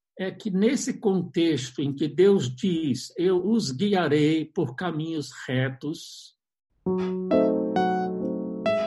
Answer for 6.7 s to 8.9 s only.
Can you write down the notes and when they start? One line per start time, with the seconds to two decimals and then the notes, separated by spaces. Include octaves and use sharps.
6.86 F#3
7.31 A3 C4 D#4 E5
7.76 F#3 F#5
8.20 A3 C4 D#4
8.66 G#3 E5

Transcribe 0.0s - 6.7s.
é que nesse contexto em que Deus diz: Eu os guiarei por caminhos retos,